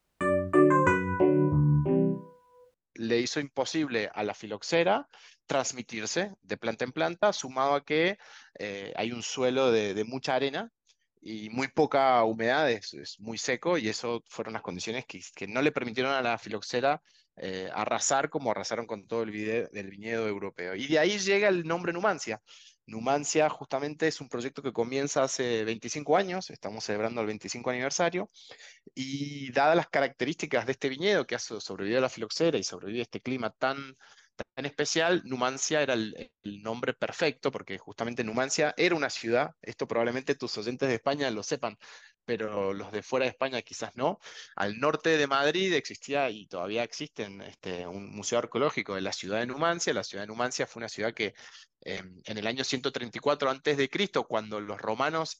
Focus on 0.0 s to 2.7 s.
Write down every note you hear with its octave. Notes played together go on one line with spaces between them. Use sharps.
F#2 D5
D3 F#3 D5
C5
F#2 B4
D3 F#3
D2
C3 E3 G3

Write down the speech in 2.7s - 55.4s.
le hizo imposible a la filoxera transmitirse de planta en planta, sumado a que eh, hay un suelo de, mucha arena y muy poca humedad, es, muy seco y eso fueron las condiciones que, no le permitieron a la filoxera eh, arrasar como arrasaron con todo el, el viñedo europeo. Y de ahí llega el nombre Numancia. Numancia justamente es un proyecto que comienza hace 25 años, estamos celebrando el 25 aniversario, y dadas las características de este viñedo que ha sobrevivido a la filoxera y sobrevive a este clima tan, tan especial, Numancia era el, nombre perfecto, porque justamente Numancia era una ciudad, esto probablemente tus oyentes de España lo sepan, pero los de fuera de España quizás no. Al norte de Madrid existía y todavía existe este, un museo arqueológico de la ciudad de Numancia. La ciudad de Numancia fue una ciudad que em, en el año 134 a.C., cuando los romanos